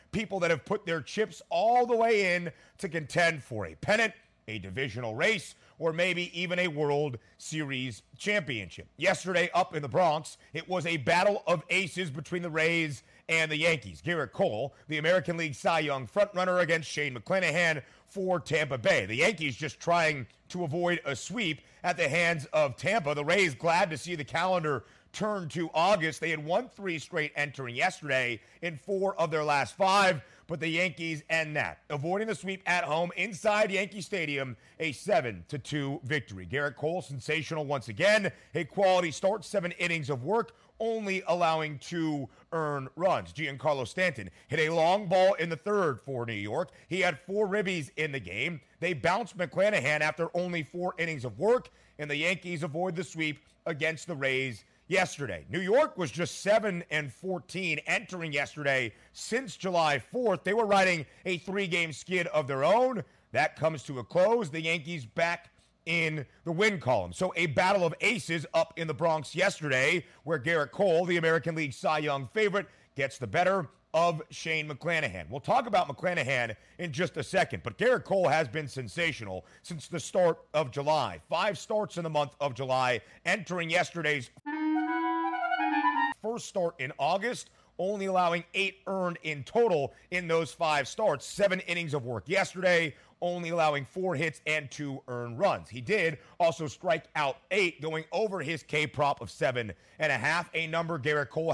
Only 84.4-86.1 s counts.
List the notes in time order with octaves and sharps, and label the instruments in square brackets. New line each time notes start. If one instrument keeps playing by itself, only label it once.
[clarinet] D4
D#4
[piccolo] F#5
[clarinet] E4 [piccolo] F#5
[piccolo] G5
F#5
F5
F#5
[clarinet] D#4 [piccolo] G#5
[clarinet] D4 [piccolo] G#5
[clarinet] D4 [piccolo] B5
[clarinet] C#4 [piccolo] A#5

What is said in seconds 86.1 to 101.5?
first start in August only allowing eight earned in total in those five starts. Seven innings of work yesterday, only allowing four hits and two earned runs. He did also strike out eight, going over his K prop of seven and a half, a number Gerrit Cole